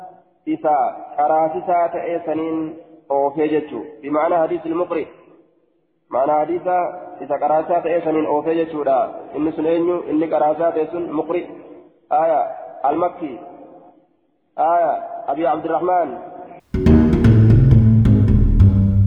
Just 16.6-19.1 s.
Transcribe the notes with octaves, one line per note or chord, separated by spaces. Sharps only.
F#2
D#2
F4
A2
F1
A2
G#1
D#1
G2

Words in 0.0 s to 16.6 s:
إسا قراسسا تأسنين أو فيجتشو بمعنى حديث المقرئ. معنى حديث إسا قراسسا تأسنين أو فيجتشو لا إن سنينيو إن قراسسا تأسن مقرئ. آية المكي. آية أبي عبد الرحمن.